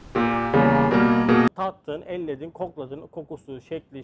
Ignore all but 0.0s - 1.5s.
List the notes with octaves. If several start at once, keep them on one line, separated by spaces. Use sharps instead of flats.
A#2 A#3 G4
E2 C#3 G3 A#3
B2 G3 A#3 A#4
B2 A#3 G#4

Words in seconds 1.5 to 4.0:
tattın, elledin, kokladın, kokusu, şekli,